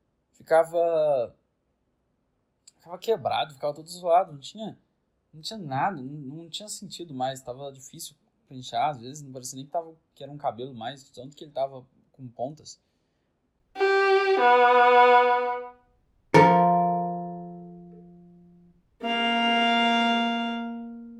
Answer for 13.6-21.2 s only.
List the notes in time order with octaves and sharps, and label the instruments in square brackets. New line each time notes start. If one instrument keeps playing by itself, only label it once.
[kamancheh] G4
B3
[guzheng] F3 [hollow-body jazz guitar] A4 A#4
[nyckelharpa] A#3 F5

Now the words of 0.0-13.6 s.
Ficava. Ficava quebrado, ficava todo zoado, não tinha, não tinha nada, não, não tinha sentido mais, tava difícil pentear, às vezes não parecia nem que, tava, que era um cabelo mais, tanto que ele tava com pontas.